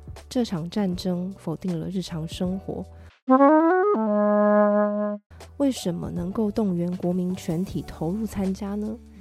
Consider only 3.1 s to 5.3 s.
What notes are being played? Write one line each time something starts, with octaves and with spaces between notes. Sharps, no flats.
C4
C#4
D#4
E4
F#4
G#4
A3
G#3